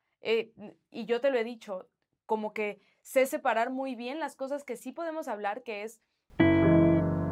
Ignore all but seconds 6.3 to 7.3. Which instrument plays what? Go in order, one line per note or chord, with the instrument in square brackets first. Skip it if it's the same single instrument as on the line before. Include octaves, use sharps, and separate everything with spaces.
[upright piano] F#1 [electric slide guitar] E4
[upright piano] E3 G#3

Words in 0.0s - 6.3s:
Eh, y yo te lo he dicho, como que sé separar muy bien las cosas que sí podemos hablar, que es,